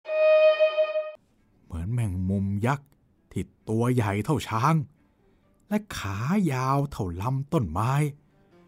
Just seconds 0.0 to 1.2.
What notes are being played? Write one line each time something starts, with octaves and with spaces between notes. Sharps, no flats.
D#5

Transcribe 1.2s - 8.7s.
เหมือนแมงมุมยักษ์ที่ตัวใหญ่เท่าช้างและขายาวเท่าลำต้นไม้